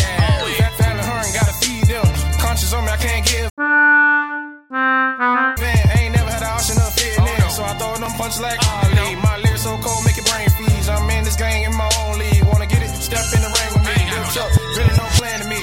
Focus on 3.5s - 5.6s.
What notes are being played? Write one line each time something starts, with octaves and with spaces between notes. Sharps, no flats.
D4
C4
B3
C4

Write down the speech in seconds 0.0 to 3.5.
That family hurting, gotta feed them. Conscious on me, I can't give